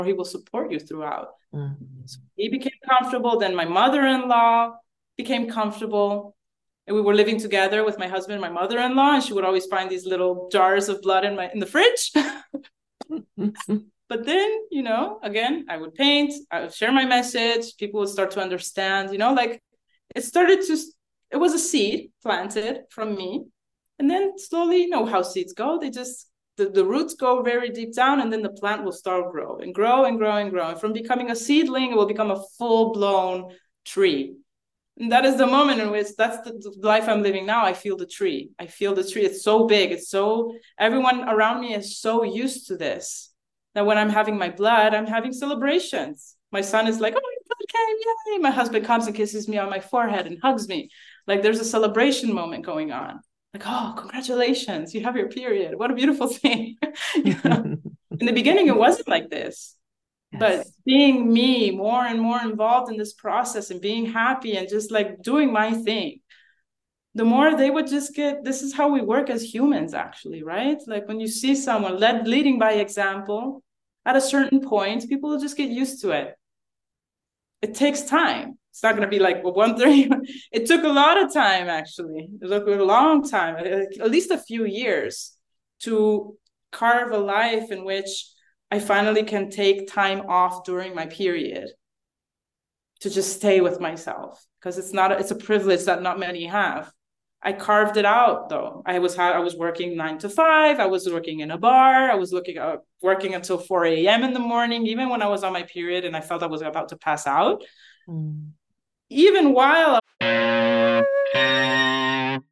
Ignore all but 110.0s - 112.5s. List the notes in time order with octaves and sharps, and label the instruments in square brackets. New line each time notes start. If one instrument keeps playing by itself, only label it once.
[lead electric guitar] A#2 [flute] C#5
[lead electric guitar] C3 [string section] A#6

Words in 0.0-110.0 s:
he will support you throughout mm-hmm. so he became comfortable then my mother-in-law became comfortable and we were living together with my husband and my mother-in-law and she would always find these little jars of blood in my in the fridge. But then you know again i would paint i would share my message people would start to understand you know like it started to it was a seed planted from me. And then slowly you know how seeds go they just the, the roots go very deep down and then the plant will start grow and grow and grow and grow. And from becoming a seedling it will become a full-blown tree and that is the moment in which that's the life I'm living now. I feel the tree. I feel the tree. It's so big. It's so everyone around me is so used to this that when I'm having my blood, I'm having celebrations. My son is like, "Oh, your blood came! Yay!" My husband comes and kisses me on my forehead and hugs me. Like there's a celebration moment going on. Like, oh, congratulations! You have your period. What a beautiful thing. In the beginning, it wasn't like this Yes. But being me, more and more involved in this process and being happy and just like doing my thing, the more they would just get this is how we work as humans, actually, right? Like when you see someone led leading by example, at a certain point, people will just get used to it. It takes time. It's not going to be like well, one thing. it took a lot of time, actually. It took a long time, at least a few years, to carve a life in which I finally can take time off during my period to just stay with myself because it's not it's a privilege that not many have. I carved it out though. I was I was working nine to five. I was working in a bar. I was looking uh, working until four a.m. in the morning, even when I was on my period and I felt I was about to pass out. Mm. Even while I